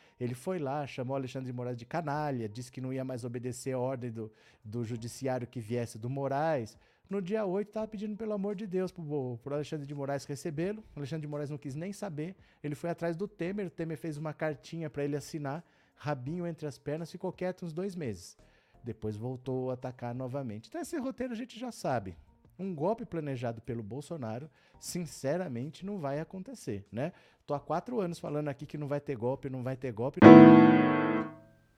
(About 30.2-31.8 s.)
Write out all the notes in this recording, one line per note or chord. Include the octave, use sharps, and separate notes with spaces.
A2 D#3 B3 E4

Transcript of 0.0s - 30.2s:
ele foi lá, chamou Alexandre de Moraes de canalha, disse que não ia mais obedecer a ordem do, do judiciário que viesse do Moraes. No dia 8, estava pedindo, pelo amor de Deus, para o Alexandre de Moraes recebê-lo. Alexandre de Moraes não quis nem saber. Ele foi atrás do Temer, o Temer fez uma cartinha para ele assinar rabinho entre as pernas, ficou quieto uns dois meses. Depois voltou a atacar novamente. Então, esse roteiro a gente já sabe. Um golpe planejado pelo Bolsonaro, sinceramente, não vai acontecer, né? Tô há quatro anos falando aqui que não vai ter golpe, não vai ter golpe.